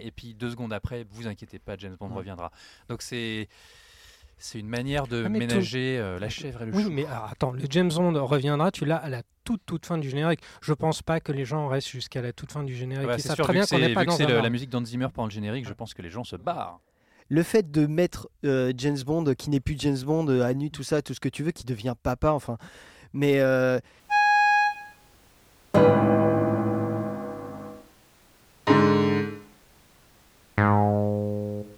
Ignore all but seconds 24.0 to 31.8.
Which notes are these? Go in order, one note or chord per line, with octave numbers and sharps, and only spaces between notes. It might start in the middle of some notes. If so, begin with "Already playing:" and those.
G#5
G#1 C#2 A2 G3 B4
G#2 D3
G#2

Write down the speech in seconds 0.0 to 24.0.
Et puis deux secondes après, vous inquiétez pas, James Bond reviendra. Donc c'est c'est une manière de Ah, ménager euh, la chèvre et le Oui, chou. mais alors, attends, le James Bond reviendra, tu l'as à la toute toute fin du générique. Je pense pas que les gens restent jusqu'à la toute fin du générique. Ah bah, c'est sûr, très vu bien qu'on n'est pas dans le- la musique d'Hans Zimmer pendant le générique, je pense que les gens se barrent. Le fait de mettre euh, James Bond, qui n'est plus James Bond, euh, à nu, tout ça, tout ce que tu veux, qui devient papa, enfin. Mais euh,